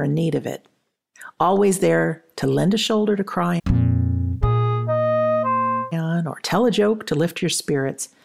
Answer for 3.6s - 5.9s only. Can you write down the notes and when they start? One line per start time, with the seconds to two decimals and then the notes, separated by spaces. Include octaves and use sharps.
3.66 F2 A#2
4.43 A#2 G#4
4.88 D#5
5.44 C5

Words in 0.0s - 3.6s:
in need of it. Always there to lend a shoulder to cry